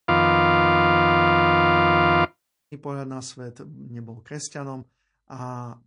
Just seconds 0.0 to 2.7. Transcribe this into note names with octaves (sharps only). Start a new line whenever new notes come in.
F2 D#3 B3 F4 F5 D6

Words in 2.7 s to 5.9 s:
iný pohľad na svet, nebol kresťanom a